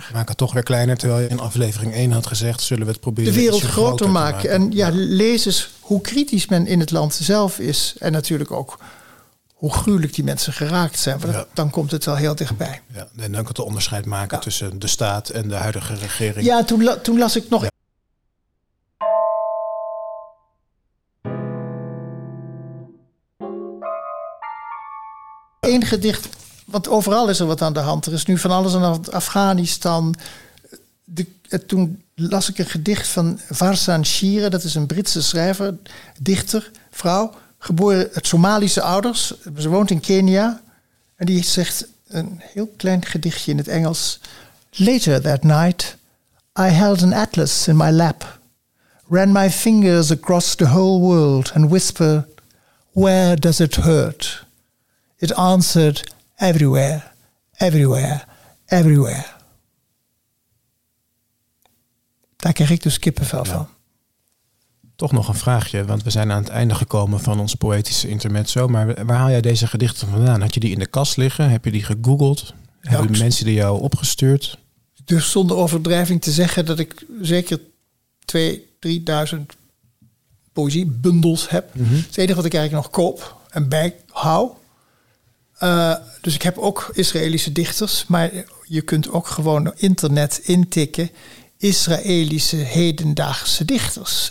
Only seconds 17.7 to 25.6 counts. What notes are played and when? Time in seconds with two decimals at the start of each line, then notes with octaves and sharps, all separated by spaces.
19.01 D#5 E5 A5 C6
21.25 C3 E3 F3 G#3 B3
23.40 G#3 F4 G4 G#4 C#5
23.82 D5 E5 F5 C6 C#6 D#6
24.42 A5 A#5 D6 F6 C7
24.71 A5 C#6 D6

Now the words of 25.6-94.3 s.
één gedicht. Want overal is er wat aan de hand. Er is nu van alles aan Afghanistan. De, toen las ik een gedicht van Varsan Shira. Dat is een Britse schrijver, dichter, vrouw. Geboren uit Somalische ouders. Ze woont in Kenia. En die zegt een heel klein gedichtje in het Engels. Later that night, I held an atlas in my lap. Ran my fingers across the whole world and whispered, Where does it hurt? It answered, Everywhere, everywhere, everywhere. Daar krijg ik dus kippenvel van. Toch nog een vraagje, want we zijn aan het einde gekomen van ons poëtische intermezzo. Maar waar haal jij deze gedichten vandaan? Had je die in de kast liggen? Heb je die gegoogeld? Hebben ik- mensen die jou opgestuurd? Dus zonder overdrijving te zeggen dat ik zeker 2.000, 3.000 poëziebundels heb. Het enige wat ik eigenlijk nog koop en bijhoud. Eh, dus ik heb ook Israëlische dichters, maar je kunt ook gewoon op internet intikken. Israëlische hedendaagse dichters.